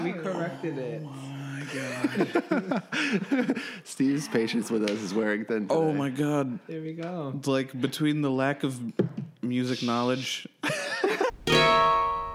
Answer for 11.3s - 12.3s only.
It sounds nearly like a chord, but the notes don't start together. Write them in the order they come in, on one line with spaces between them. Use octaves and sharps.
A#4 D#5 C#5 E5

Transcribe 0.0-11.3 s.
We corrected it. Oh my god. Steve's patience with us is wearing thin. oh my god, There we go. It's like between the lack of music knowledge